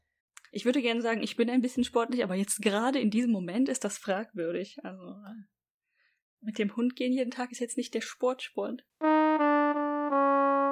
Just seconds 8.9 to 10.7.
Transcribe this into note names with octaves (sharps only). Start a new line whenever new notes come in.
D#4
D4
D4
C#4